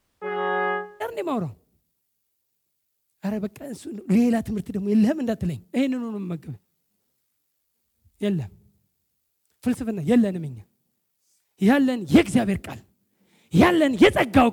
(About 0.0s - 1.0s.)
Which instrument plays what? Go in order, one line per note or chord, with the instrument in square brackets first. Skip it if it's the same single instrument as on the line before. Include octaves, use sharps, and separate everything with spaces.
[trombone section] F#3 G#4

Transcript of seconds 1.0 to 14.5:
አር ማውራው አረ በቃ ሌላ ትምህርት ደግሞ የለህም እንዳትለኝ። ይህንኑ ነው መመገብ የለም። ፍልስፍና የለንም እኛ። ያለን የእግዚአብሔር ቃል ያለን የጸጋው